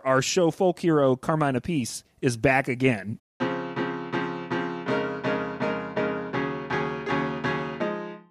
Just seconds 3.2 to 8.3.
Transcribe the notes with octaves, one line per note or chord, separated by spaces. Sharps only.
C#3 F3 C4
C#3 F3 C4
C#3 F3 C4
C#3 F3 C4
F2 C#3 G#3 D#4 A#4
F2 C#3 G#3 D#4 A#4
F2 C#3 G#3 D#4 A#4
F2 C#3 G#3 D#4 A#4
D#2 C#3 F#3 C#4 G#4
D#2 C#3 F#3 C#4 G#4
D#2 C#3 F#3 C#4 G#4
D#2 C#3 F#3 C#4 G#4
F3 G#3 D#4